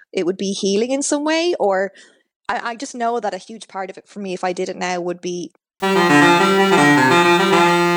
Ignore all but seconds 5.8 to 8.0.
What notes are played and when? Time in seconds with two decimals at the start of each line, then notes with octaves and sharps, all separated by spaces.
5.83 G3
5.96 F3
6.09 D3
6.21 F3
6.40 G3
6.59 G3
6.71 F3
6.77 D3
6.97 C3
7.10 F3
7.25 F3
7.39 G3
7.52 F3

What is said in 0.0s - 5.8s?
it would be healing in some way, or I, I just know that a huge part of it for me, if I did it now, would be